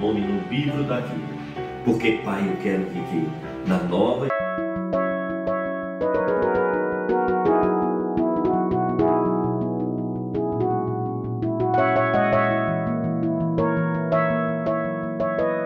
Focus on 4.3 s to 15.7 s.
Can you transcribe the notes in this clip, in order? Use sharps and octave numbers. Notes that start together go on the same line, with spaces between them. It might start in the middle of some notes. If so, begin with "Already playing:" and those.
Already playing: C#5 E5
F#3
E4
F#3
C#4 C#5 E5
F#3
E4
F#3 C#5 E5
C#4
F#3
D#4 B4 D#5
A#4 C#5
F#3
G#4 B4
B3
F#4 A#4
F#3 G#4 B4
D#4
F#3
B3 F#4 A#4
F#3 F#4
D#4 E4 G#4
F#3 F#4
B3
F#3
B3 E4
D#4
F#4
F#3
B2 F#4
B3
E4 G#4
D#4
F#3
B2
B3
D#4
F#3
B2
C#4 E4 G#4
A#2
F#4
G#3
A#2
C#4
A#2
G#3 E4
A#2 F#4
F#5
C#4 C#5 E5
A#2 C#5 E5
G#3 D#5 F#5
A#2 C#5 E5
E4
E3
A#3
E3
E4
E3
A#3 A#4 C#5
E3
E4
E3 C#5 E5
A#3
E3
E4 C#5 E5
F#3
A#3
F#3 C#5 E5
E4 B4 D#5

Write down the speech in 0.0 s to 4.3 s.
nome no livro da vida. Porque, Pai, eu quero viver na nova